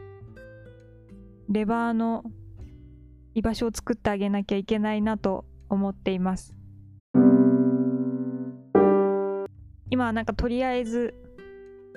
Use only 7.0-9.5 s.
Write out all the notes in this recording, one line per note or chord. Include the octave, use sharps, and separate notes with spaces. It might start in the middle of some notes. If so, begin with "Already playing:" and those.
C3 G3 B3
G3 D4 G4